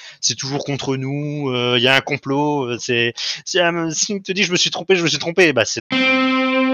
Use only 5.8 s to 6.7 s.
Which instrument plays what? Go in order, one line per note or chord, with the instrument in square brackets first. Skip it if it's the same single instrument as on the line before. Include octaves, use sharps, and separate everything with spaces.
[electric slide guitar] C4